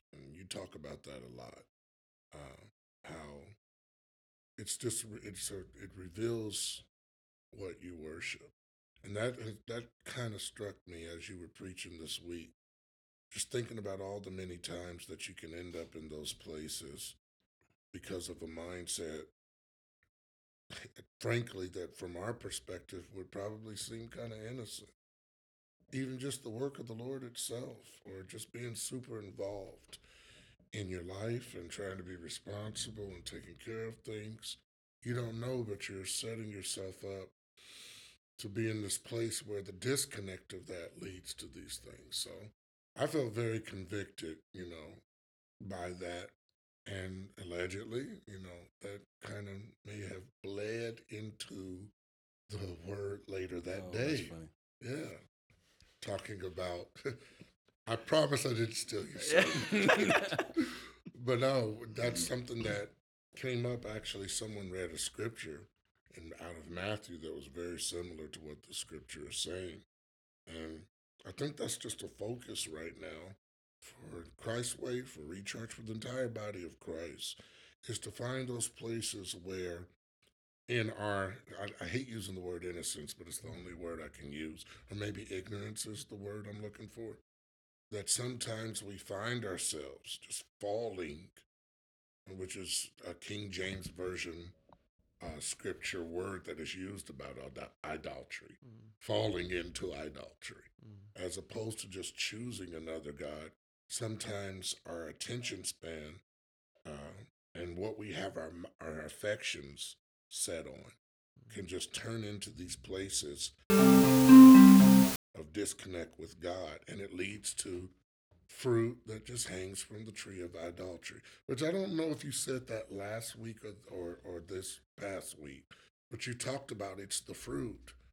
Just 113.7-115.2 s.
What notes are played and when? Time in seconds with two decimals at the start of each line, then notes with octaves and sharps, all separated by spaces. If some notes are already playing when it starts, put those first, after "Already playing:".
Already playing: G3 A4
113.79 C3
114.03 C3
114.29 C4
114.54 G3
114.80 C3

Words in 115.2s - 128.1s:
of disconnect with God, and it leads to fruit that just hangs from the tree of idolatry. Which I don't know if you said that last week or or, or this past week, but you talked about it's the fruit.